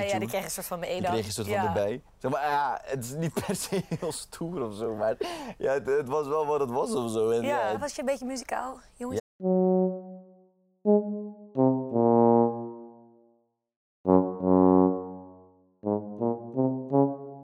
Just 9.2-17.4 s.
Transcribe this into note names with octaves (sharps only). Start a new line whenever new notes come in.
F#3
G#3
C3
A#2
F#2
F#2
G#2
A#2
C3
C#3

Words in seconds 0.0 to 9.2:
die ja, die kreeg je een soort van Die EDAG. kreeg je soort van erbij. Zeg maar, ja, het is niet per se heel stoer of zo, maar ja, het, het was wel wat het was of zo. En, Ja, was je een beetje muzikaal, jongens?